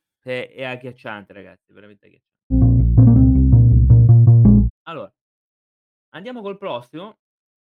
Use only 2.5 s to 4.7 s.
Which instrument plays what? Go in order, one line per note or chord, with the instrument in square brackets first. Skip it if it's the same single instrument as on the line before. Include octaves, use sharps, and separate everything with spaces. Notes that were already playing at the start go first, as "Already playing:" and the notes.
Already playing: [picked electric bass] A#1 C4
A#2
A#1
A#2 C4
A#3
C2 C4
C2
A#2
C2
A#2
A#2
A#2
A#1 G#3